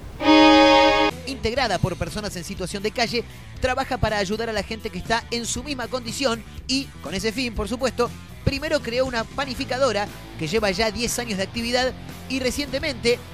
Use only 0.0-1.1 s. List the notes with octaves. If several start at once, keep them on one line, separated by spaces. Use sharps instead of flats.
D#4 G#4 C#5